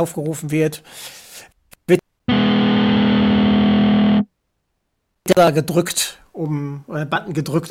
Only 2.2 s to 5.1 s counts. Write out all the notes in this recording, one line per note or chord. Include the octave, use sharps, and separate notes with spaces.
G#3 B3